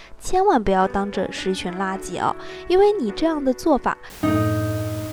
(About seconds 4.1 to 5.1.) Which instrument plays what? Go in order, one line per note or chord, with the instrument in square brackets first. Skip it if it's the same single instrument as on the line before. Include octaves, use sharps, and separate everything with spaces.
[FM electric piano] F#2 A2 A3 [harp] D#4